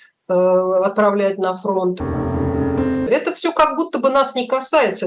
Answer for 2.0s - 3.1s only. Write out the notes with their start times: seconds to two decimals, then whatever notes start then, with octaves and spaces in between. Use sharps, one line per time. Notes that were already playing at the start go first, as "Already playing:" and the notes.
Already playing: F1 D#2 C#3
2.13 F1
2.34 C#3
2.55 C#3
2.77 C4